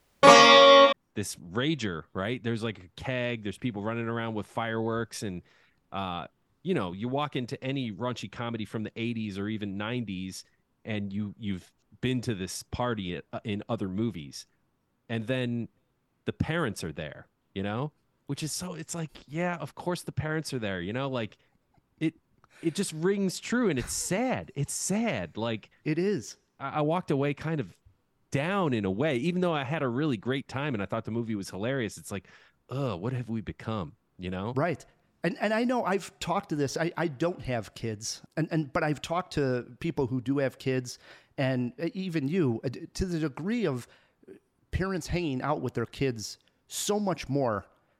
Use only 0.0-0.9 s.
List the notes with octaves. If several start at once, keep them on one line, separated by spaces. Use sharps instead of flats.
A#3 C#4